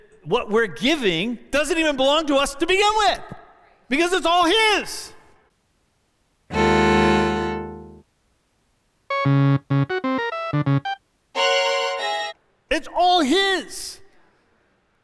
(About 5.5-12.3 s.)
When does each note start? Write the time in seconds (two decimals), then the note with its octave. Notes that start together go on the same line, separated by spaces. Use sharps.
6.52 D#2 G#3 F4 A4 F#5
9.10 C#5
9.25 C#3
9.70 C#3
9.90 F#4
10.04 C4
10.18 A#4
10.32 E5
10.53 D3
10.66 C#3
10.85 G5
11.35 A#4 C#5 F#5 C6 F6 F#6
11.99 G#4 E5 A#6